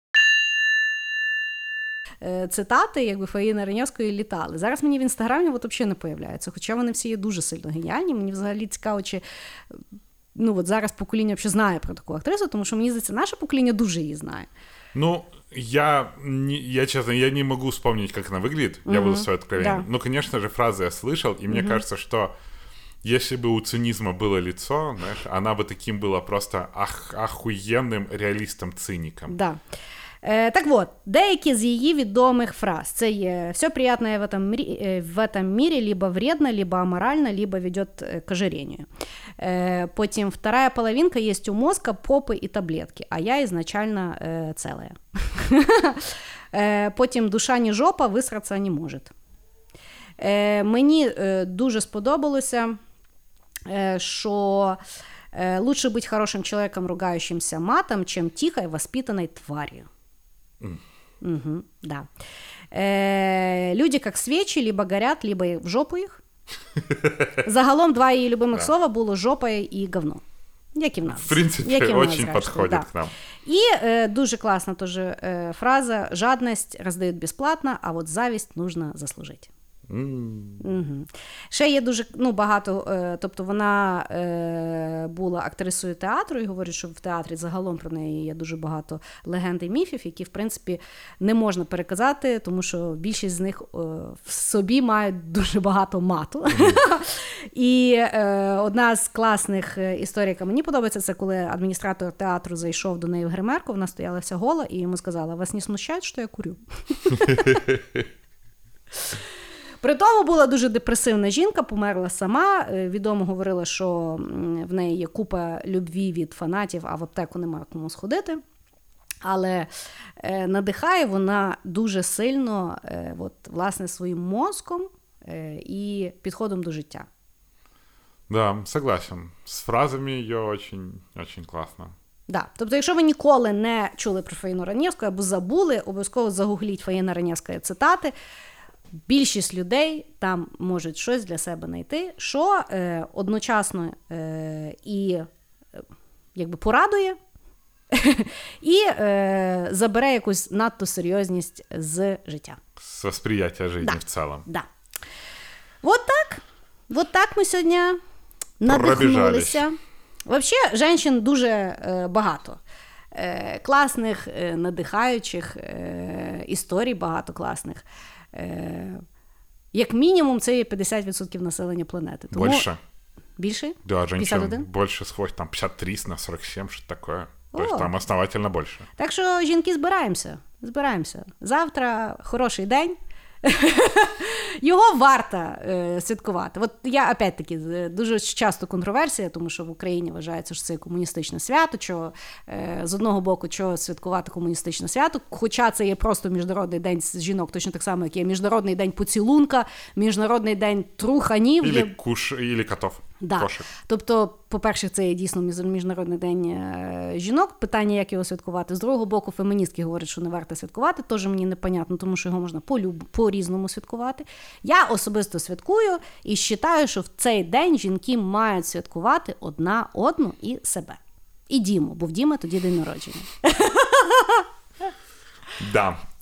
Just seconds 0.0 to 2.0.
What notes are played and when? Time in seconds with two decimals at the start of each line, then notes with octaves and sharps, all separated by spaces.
0.15 A6 F7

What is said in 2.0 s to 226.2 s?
е, цитати, якби Фаїни Ренявської літали. Зараз мені в інстаграмі от, взагалі не появляються, хоча вони всі є дуже сильно геніальні. Мені взагалі цікаво, чи ну, от зараз покоління взагалі знає про таку актрису, тому що мені здається, наше покоління дуже її знає. Ну, я, не, я честно, я не могу вспомнить, как она выглядит. Я буду своей откровенен. Да. Ну, конечно же, фразы я слышал, и мне кажется, что если бы у цинизма было лицо, знаешь, она бы таким была просто ах, охуенным реалистом-циником. Да. Е, так от, деякі з її відомих фраз. Це є «все приятное в этом, мире, э, в этом мире либо вредно, либо аморально, либо ведет э, к ожирению. Е, потім вторая половинка есть у мозга, попы и таблетки, а я изначально е, целая. Е, потім душа ні жопа, висратися не може. Е, мені е, дуже сподобалося, е, що е, лучше быть хорошим человеком, ругающимся матом, чем тихой, воспитанной тварью. Мгм, да. Е, люди як свічі, либо горять, либо в жопу їх. Загалом два її любимих слова було жопа і говно. Як і в нас. В принципе, Як і в нас, очень зрештою, подходит да. к нам. І е, дуже класна теж е, фраза: жадність роздають безплатно, а от завість нужно заслужити. Угу. Ще є дуже ну, багато, е, тобто вона е, була актрисою театру, і говорять, що в театрі загалом про неї є дуже багато легенд і міфів, які, в принципі, не можна переказати, тому що більшість з них е, в собі мають дуже багато мату. І е, одна з класних е, історій, яка мені подобається, це коли адміністратор театру зайшов до неї в гримерку, вона стояла вся гола, і йому сказала: Вас не смущає, що я курю? При тому була дуже депресивна жінка, померла сама. Е, Відомо говорила, що в неї є купа любві від фанатів, а в аптеку немає кому сходити. Але е, надихає вона дуже сильно, е, от, власне, своїм мозком е, і підходом до життя. Да, согласен. С фразами ее очень, очень классно. Да. Тобто, якщо ви ніколи не чули про Фаїну Ранєвську або забули, обов'язково загугліть Фаїна Ранєвська цитати. Більшість людей там можуть щось для себе знайти, що е, одночасно е, і е, якби порадує, і е, забере якусь надто серйозність з життя. С восприятия жизни Да. в целом. Да. Вот так. Вот так ми сьогодні надихнулися. Взагалі, жінок дуже е, багато. Е, класних, е, надихаючих е, історій багато класних. Е, як мінімум, це є 50% населення планети. Тому... Больше. Більше? Да, женщин 51? больше сходит, там 53 на 47, що такое. Тобто там основательно більше. Так що жінки збираємося. Збираємося. Завтра хороший день. Його варто е, святкувати. От я опять-таки дуже часто контроверсія, тому що в Україні вважається, що це комуністичне свято. Що е, з одного боку, що святкувати комуністичне свято, хоча це є просто міжнародний день жінок, точно так само, як є міжнародний день поцілунка, міжнародний день труханів. Ілі куш, ілі котов. Да. Тобто, по-перше, це є дійсно міжнародний день е, жінок. Питання, як його святкувати. З другого боку, феміністки говорять, що не варто святкувати. Теж мені непонятно, тому що його можна по-люб- по-різному святкувати. Я особисто святкую і вважаю, що в цей день жінки мають святкувати одна одну і себе. І Діму, бо в Діми тоді день народження. Да,